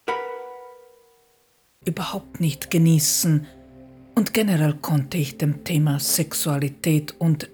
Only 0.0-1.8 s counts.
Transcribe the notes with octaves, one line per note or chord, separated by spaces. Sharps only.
A#4 B4 F#5 B5